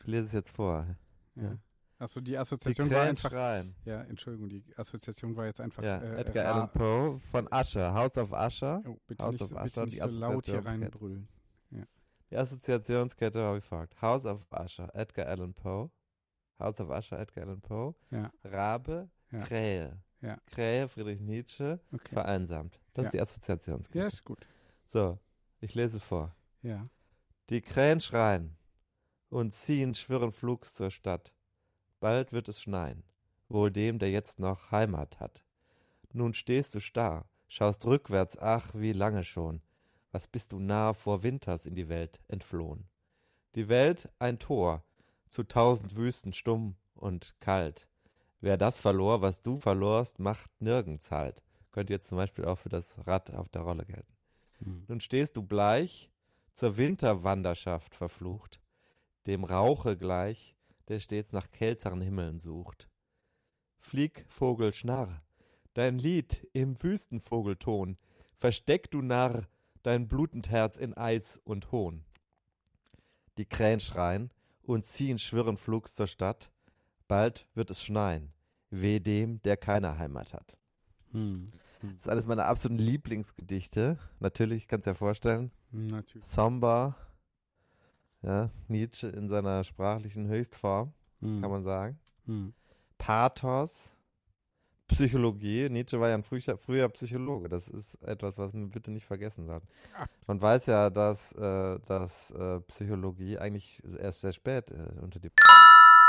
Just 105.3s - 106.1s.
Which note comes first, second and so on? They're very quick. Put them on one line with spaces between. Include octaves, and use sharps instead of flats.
A6 F6 E6 B5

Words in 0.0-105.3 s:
Ich lese es jetzt vor. Ja. Ja. Achso, die Die Assoziation war Krähen einfach. schreien. Ja, Entschuldigung, die Assoziation war jetzt einfach. Ja, äh, Edgar ra- Allan Poe von Usher, House of Usher. Oh, bitte House nicht of so, Usher, bitte die nicht so laut hier reinbrüllen. Die Assoziationskette war wie folgt. House of Usher, Edgar Allan Poe. House of Usher, Edgar Allan Poe. Ja, Rabe, Ja. Krähe. Ja. Krähe, Friedrich Nietzsche, okay. vereinsamt. Das Ja. ist die Assoziationskette. Ja, ist gut. So, ich lese vor. Ja. Die Krähen schreien und ziehen schwirren Flugs zur Stadt. Bald wird es schneien, wohl dem, der jetzt noch Heimat hat. Nun stehst du starr, schaust rückwärts, ach, wie lange schon. Was bist du nah vor Winters in die Welt entflohen? Die Welt ein Tor, zu tausend Wüsten stumm und kalt. Wer das verlor, was du verlorst, macht nirgends halt. Könnte jetzt zum Beispiel auch für das Rad auf der Rolle gelten. Hm. Nun stehst du bleich, zur Winterwanderschaft verflucht, dem Rauche gleich, der stets nach kälteren Himmeln sucht. Flieg, Vogel, schnarr, dein Lied im Wüstenvogelton, versteck du Narr, dein blutend Herz in Eis und Hohn. Die Krähen schreien und ziehen schwirren flugs zur Stadt, bald wird es schneien, weh dem, der keine Heimat hat. Hm. Das ist eines meiner absoluten Lieblingsgedichte. Natürlich, kannst du dir vorstellen. Hm, Natürlich. Somber. Ja, Nietzsche in seiner sprachlichen Höchstform, Hm. kann man sagen. Hm. Pathos. Psychologie. Nietzsche war ja ein früher, früher Psychologe. Das ist etwas, was wir bitte nicht vergessen sollten. Man weiß ja, dass, äh, dass äh, Psychologie eigentlich erst sehr spät äh, unter die